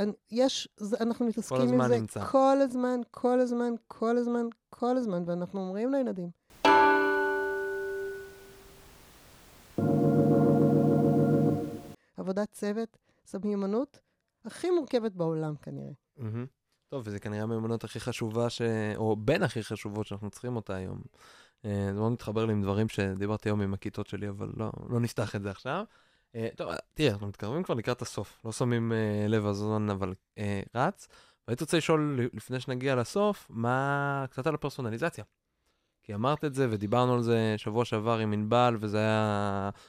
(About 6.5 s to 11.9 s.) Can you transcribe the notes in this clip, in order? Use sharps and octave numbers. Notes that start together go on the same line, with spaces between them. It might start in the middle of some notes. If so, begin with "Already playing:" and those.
D4 E4 G4 F#6
G#2 D3 D#3 A#3 C#4 F4